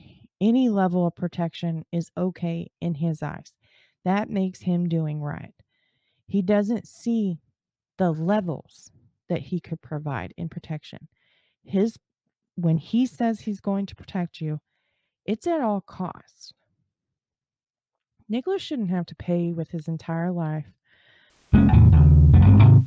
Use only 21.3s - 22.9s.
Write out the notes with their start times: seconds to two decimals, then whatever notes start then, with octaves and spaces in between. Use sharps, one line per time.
21.53 F1 G#3 A#3 C#4
21.73 E2 A2 C3 D#3
21.92 D#2 C#3
22.33 C2 F2 A3
22.44 A1 G2 G#3 C4
22.61 G#2 C3 D#3